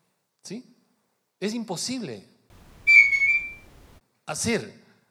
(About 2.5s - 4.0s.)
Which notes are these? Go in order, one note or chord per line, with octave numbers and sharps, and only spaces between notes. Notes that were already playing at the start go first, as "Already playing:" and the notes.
D7
C#7
C#7
D7